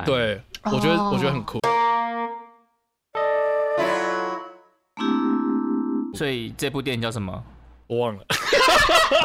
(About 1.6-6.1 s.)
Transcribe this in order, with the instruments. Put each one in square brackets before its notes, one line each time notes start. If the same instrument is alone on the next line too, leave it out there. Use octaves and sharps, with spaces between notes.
[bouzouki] A#3
[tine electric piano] A4 D#5 [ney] D5
[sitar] F#3 E4 F4
[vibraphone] A3 A#3 C4 D4 E4 G4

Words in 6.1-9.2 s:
所以这部电影叫什么？我忘了。